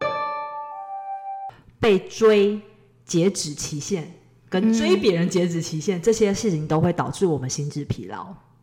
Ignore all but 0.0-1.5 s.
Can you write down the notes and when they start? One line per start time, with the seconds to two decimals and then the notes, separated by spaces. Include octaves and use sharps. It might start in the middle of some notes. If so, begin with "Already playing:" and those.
0.01 D5 A5
0.72 G5